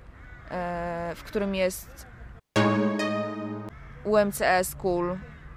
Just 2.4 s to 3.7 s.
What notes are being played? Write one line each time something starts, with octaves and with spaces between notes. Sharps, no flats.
A2 G#3 D#4 C#5
D#5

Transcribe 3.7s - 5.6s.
UMCE School,